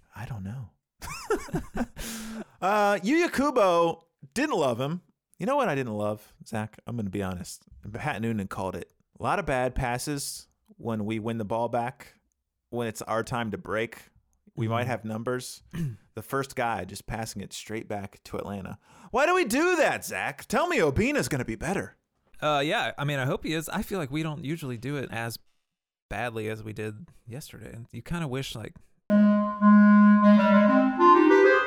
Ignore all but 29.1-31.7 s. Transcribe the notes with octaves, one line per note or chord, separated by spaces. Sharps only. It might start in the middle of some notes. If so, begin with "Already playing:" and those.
Already playing: G#3
G#3
G#3
G3
G#3
G#3 C4
D4 F4
D#4 G4
G4 B4
G#4 C5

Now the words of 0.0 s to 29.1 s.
I don't know. uh, Yuya Kubo didn't love him. You know what I didn't love, Zach? I'm going to be honest. Pat Noonan called it. A lot of bad passes when we win the ball back. When it's our time to break, we might have numbers. the first guy just passing it straight back to Atlanta. Why do we do that, Zach? Tell me Obinna's going to be better. Uh, yeah. I mean, I hope he is. I feel like we don't usually do it as badly as we did yesterday. And you kind of wish like